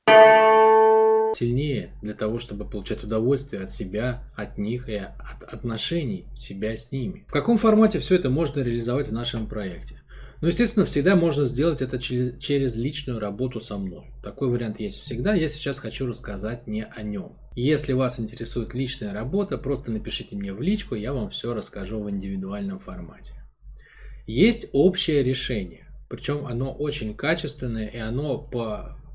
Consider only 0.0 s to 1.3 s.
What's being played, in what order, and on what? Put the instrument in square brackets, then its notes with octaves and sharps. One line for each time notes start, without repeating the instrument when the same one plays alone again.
[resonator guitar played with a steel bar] A3